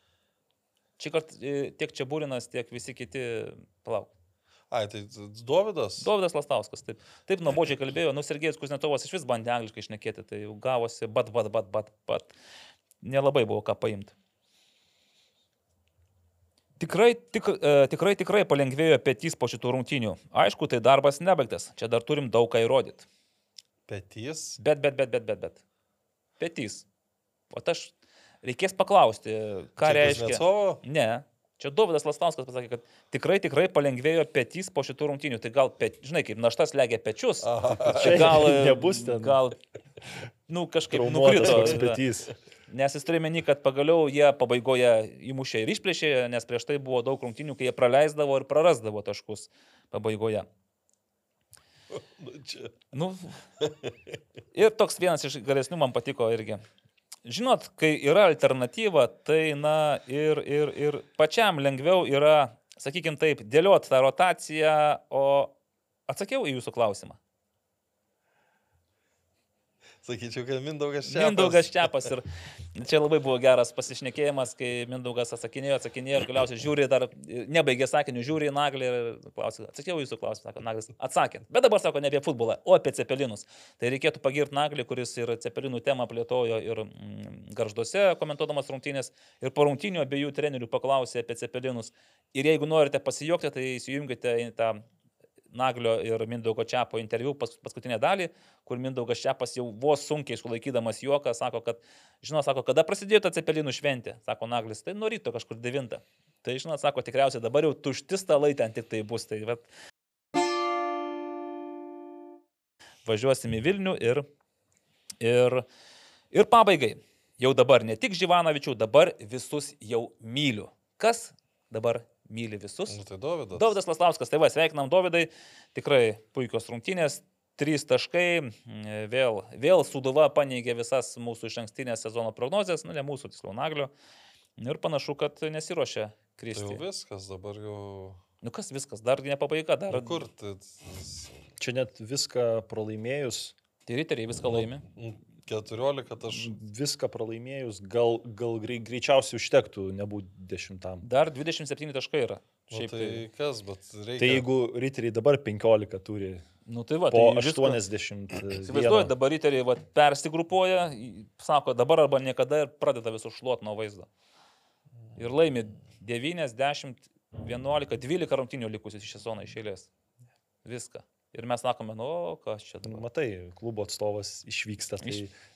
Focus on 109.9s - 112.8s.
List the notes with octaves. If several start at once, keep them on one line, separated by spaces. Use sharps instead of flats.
D4 F4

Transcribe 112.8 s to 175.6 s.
važiuosim į Vilnių ir, ir, ir pabaigai. Jau dabar ne tik Živanovičių, dabar visus jau myliu. Kas dabar myli visus? Nu, tai Dovydas. Dovydas Laslauskas, tai va, sveikinam Dovydai, tikrai puikios rungtynės, trys taškai, vėl, vėl Suduva paneigė visas mūsų iš ankstinės sezono prognozes, nu ne mūsų, tiksliau Naglio, ir panašu, kad nesiuošia Tai jau kristi. viskas, dabar jau. Nu kas viskas, dar ne pabaiga, dar. Nu, kur? Tai, Čia net viską pralaimėjus, Tai riteriai viską laimi. nu, 14 taškų. viską pralaimėjus, gal, gal grei- greičiausiai užtektų nebūti dešimtam. Dar 27 taškai yra. Šiaip tai tai. kas, bet reikia. Tai jeigu riteriai dabar 15 turi, Nu tai va, po tai visko- 80. Įsivaizduoju, dabar riteriai va, persigrupuoja, sako dabar arba niekada ir pradeda visus šluot nuo vaizdo. Ir laimi 9, 10, 11, 12 rungtinių likusius iš sezono iš eilės. Viską. Ir mes sakome, nu, kas čia Nu, dabar. matai, klubo atstovas išvyksta, tai Iš-